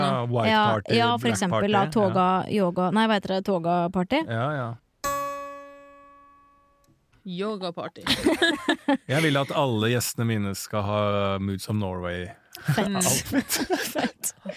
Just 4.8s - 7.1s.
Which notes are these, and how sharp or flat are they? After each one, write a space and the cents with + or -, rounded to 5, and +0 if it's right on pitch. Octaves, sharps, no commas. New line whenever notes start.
C#4 +30